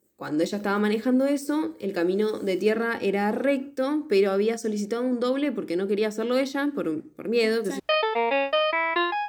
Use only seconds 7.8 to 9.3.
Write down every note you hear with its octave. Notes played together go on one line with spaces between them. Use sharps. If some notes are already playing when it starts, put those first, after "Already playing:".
D#5
A4
A#3
C#4
D#5
E4
F4
G#5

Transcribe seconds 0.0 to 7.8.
Cuando ella estaba manejando eso, el camino de tierra era recto, pero había solicitado un doble porque no quería hacerlo ella, por, por miedo, qué Sí.